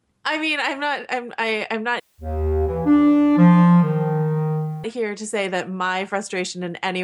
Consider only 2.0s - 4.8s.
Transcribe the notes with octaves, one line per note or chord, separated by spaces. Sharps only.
D#2
E3
D4
F3
D#3